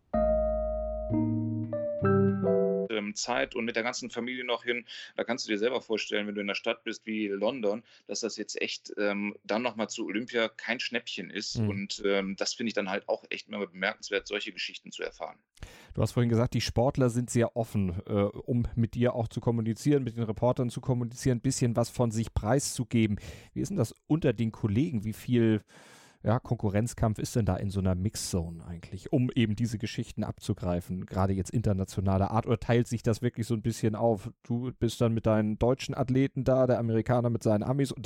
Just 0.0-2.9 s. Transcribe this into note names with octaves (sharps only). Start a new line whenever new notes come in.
A1 A3 D#5 F5
A2 A#3 D#4
D5
G#2 C#3 G3 G4 E6 G6
F#3 G4 B4 E5